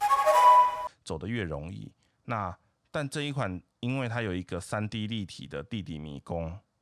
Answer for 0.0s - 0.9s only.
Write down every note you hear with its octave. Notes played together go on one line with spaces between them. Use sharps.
G#5
C#6
G#5
D#5
B5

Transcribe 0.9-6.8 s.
走得越容易。那 但这一款，因为它有一个三 D 立体的地底迷宫，